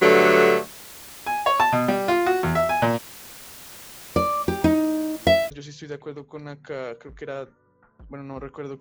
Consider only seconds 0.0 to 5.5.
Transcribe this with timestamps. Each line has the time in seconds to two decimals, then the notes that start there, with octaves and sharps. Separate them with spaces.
0.01 G2 D3 F#3 A3
1.26 G#5
1.46 C#5
1.60 A5
1.72 B2
1.88 G3
2.08 F4
2.26 F#4
2.43 E2
2.55 E5
2.69 G#5
2.82 A#2
4.16 D5
4.48 G4
4.64 D#4
5.27 E5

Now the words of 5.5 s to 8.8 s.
yo sí estoy de acuerdo con acá, creo que era, bueno, no recuerdo